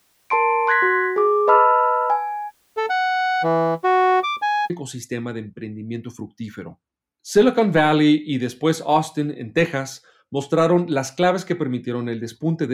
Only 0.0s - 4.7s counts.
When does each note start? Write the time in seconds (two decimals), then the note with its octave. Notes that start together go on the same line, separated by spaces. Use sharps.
0.30 A#4 A5 C6 D7
0.67 C6 F#6 G#6 A#6 B6
0.82 F#4
1.16 G#4 D6
1.48 B4 D#5 A5 B5 E6 F6
2.10 G#5
2.77 A4
2.90 F#5
3.43 E3
3.84 F#4
4.23 D6
4.42 G#5